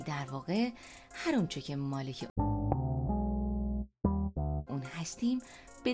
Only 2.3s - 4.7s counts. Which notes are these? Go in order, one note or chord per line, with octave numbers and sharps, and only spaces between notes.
A1 G#2 D4
D2 C3
B1 G#3
D#2 G3
D2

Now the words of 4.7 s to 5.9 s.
اون هستیم به